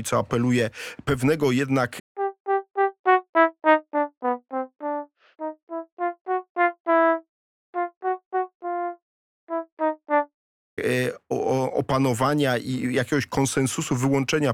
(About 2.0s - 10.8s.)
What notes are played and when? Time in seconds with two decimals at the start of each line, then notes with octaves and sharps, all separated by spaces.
2.18 G4
2.48 G4
2.77 G4
3.07 F#4
3.35 E4
3.65 D#4
3.94 D4
4.24 B3
4.53 C4
4.82 D4
5.40 D#4
5.71 E4
6.00 F4
6.28 F#4
6.58 F4
6.88 E4
7.75 F4
8.04 F#4
8.34 F#4
8.64 F4
9.50 E4
9.80 D#4
10.10 D4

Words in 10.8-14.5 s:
e, opanowania i jakiegoś konsensusu wyłączenia